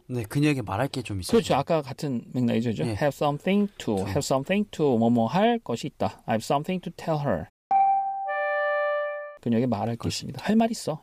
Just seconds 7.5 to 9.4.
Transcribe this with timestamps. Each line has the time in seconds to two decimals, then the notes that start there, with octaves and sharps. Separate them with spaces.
7.71 G5
8.27 D5